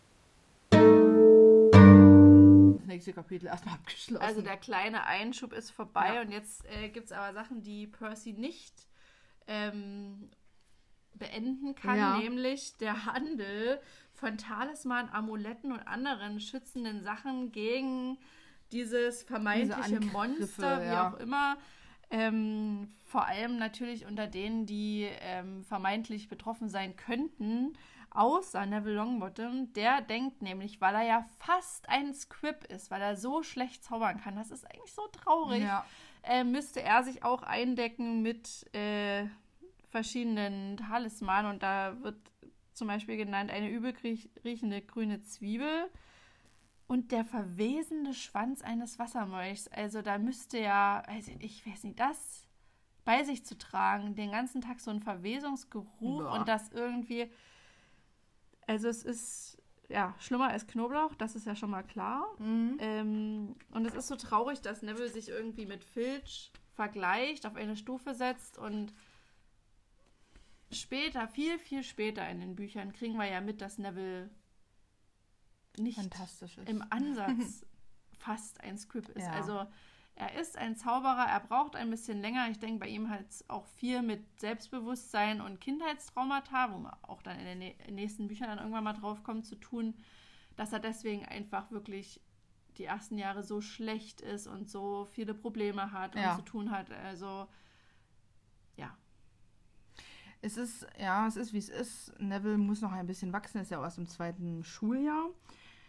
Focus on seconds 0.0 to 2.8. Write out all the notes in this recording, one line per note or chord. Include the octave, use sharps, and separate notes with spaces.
A3 D#4
G2 D4 A#4